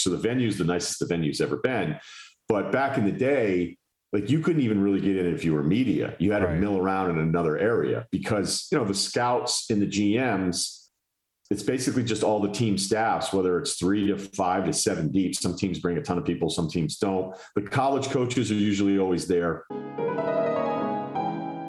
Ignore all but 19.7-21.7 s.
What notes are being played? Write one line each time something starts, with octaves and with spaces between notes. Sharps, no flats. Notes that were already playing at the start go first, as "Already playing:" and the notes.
Already playing: C#3 G#3 B3 D#4 G#4
D#3 G3 C#4 A#4
B4
E5
D#5
D#3 A#3 C#4 E5
D#5
C#5
G#5
C#3 G#3 B3 D#4
E3 G#3 C#4 G5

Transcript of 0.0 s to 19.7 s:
So the venue's the nicest the venue's ever been. But back in the day, like you couldn't even really get in if you were media. You had right. to mill around in another area because, you know, the scouts and the GMs it's basically just all the team staffs, whether it's three to five to seven deep. Some teams bring a ton of people, some teams don't. The college coaches are usually always there.